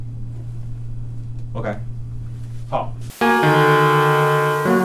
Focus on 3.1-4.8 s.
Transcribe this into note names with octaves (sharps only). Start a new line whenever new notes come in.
A#3 F#4 G#5
D3 D#3
F#3 A#3 F#4